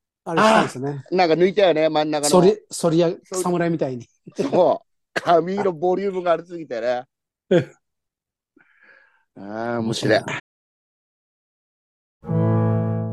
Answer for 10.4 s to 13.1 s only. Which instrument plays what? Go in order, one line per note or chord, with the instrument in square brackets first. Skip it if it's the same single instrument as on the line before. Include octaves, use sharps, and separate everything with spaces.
[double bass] A2 E3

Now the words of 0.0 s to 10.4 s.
あれしたんですよね。なんか抜いたよね、真ん中の。そり、そりや、侍みたいに。そう。髪のボリュームがありすぎてね。ああ、面白い。